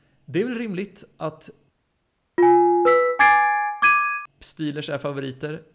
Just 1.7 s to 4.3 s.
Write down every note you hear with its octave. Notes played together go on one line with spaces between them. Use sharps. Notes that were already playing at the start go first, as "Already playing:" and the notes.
F4 G#5
B4 E6 B6
G#5 D6 G#6 A6 C7 D7
D6 G#6 D#7